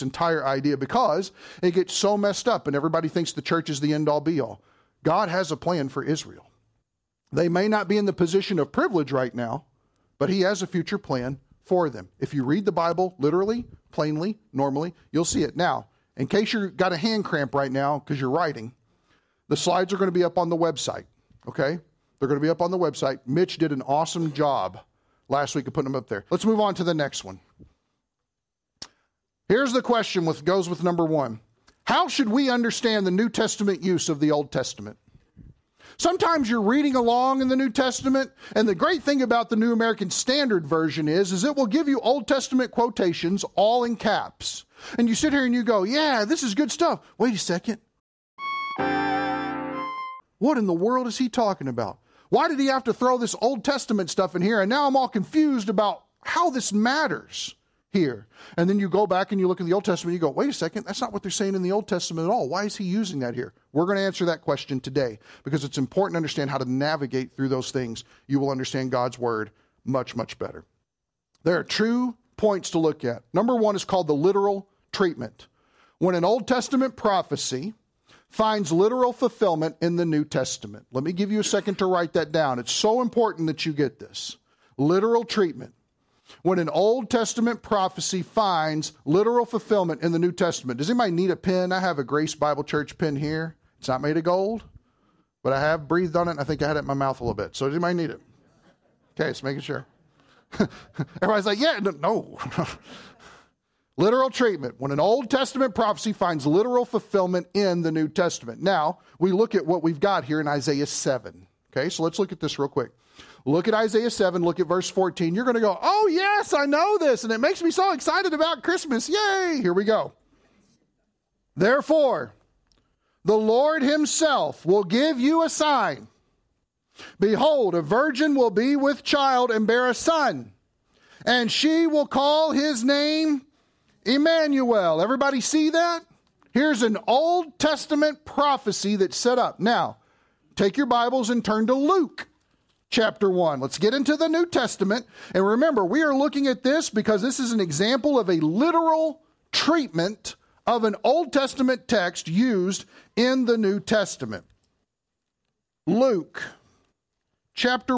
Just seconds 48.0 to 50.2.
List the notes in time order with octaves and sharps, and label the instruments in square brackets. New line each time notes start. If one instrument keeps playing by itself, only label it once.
[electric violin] C#6
[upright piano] F2 D3 G3 [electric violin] G5 A6
[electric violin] C6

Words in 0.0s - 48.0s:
entire idea because it gets so messed up and everybody thinks the church is the end all be all. God has a plan for Israel. They may not be in the position of privilege right now, but He has a future plan for them. If you read the Bible literally, plainly, normally, you'll see it. Now, in case you've got a hand cramp right now because you're writing, the slides are going to be up on the website. Okay? They're going to be up on the website. Mitch did an awesome job last week of putting them up there. Let's move on to the next one. Here's the question with goes with number 1. How should we understand the New Testament use of the Old Testament? Sometimes you're reading along in the New Testament, and the great thing about the New American Standard Version is, is it will give you Old Testament quotations all in caps. And you sit here and you go, yeah, this is good stuff. Wait a second.